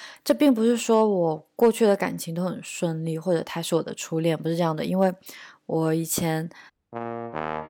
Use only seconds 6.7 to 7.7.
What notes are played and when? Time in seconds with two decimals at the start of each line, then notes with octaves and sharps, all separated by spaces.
6.92 A#2
7.33 D#2